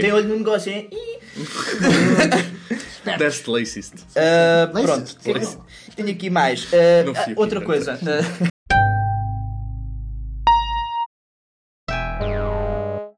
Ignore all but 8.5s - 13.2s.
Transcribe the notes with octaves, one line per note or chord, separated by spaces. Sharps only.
G#1 C3 G5
A#5
E1 E5 G5 G#5
G2 G#3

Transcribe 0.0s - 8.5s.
tem olho no negócio, é? That's racist. Racist. pronto, tenho, tenho aqui mais. Aqui outra coisa.